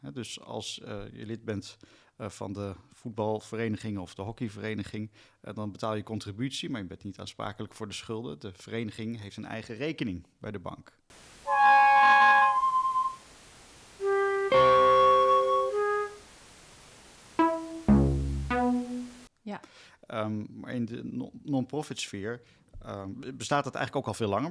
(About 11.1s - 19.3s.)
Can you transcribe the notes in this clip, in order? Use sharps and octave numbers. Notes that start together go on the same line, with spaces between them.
C#5 G#5 C6
G4
G4 C5 C#6
G#4
E4
C#2
B3